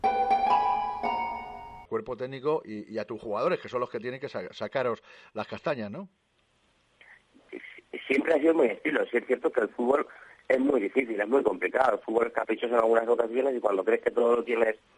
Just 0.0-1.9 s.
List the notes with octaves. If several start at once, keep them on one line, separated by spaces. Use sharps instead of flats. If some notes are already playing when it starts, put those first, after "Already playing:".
B4 G5
G5
G#5 B5
F#5 A#5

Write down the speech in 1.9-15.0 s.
cuerpo técnico y, a tus jugadores, que son los que tienen que sacaros las castañas, ¿no? Siempre ha sido muy estilo. Sí es cierto que el fútbol es muy difícil, es muy complicado. El fútbol es caprichoso en algunas ocasiones y cuando crees que todo lo tienes